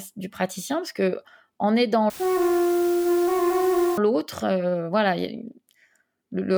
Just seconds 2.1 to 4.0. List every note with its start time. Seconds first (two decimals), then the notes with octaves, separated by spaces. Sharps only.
2.20 F#4
2.37 F4
3.05 F4
3.16 F4
3.28 F#4
3.39 F4
3.50 F#4
3.62 F#4
3.73 F4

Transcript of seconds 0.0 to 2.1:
du praticien parce que en aidant